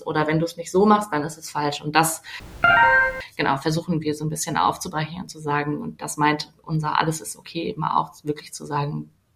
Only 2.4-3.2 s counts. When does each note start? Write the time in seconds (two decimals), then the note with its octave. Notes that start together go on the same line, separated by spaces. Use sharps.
2.64 F5
2.70 G5
2.77 A#5
2.83 C5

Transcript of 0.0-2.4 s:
Oder wenn du es nicht so machst, dann ist es falsch. Und das,